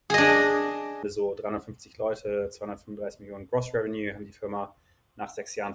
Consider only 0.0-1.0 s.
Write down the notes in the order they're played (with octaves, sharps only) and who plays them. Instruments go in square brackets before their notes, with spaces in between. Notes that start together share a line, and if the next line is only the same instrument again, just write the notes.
[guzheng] G#4
D#5
D4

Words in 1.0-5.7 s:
wir so 350 Leute, 235 Millionen Gross Revenue, haben die Firma nach sechs Jahren